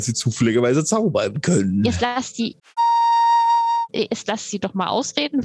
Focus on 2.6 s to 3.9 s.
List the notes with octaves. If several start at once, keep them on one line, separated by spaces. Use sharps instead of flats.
A#5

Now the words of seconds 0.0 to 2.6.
sie zufälligerweise zaubern können. Jetzt lass die,